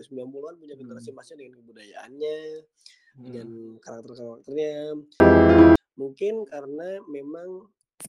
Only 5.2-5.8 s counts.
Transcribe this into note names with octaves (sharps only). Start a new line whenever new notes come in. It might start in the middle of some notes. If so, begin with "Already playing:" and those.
Already playing: F2 E3 G#3 E4 G4
F4
E4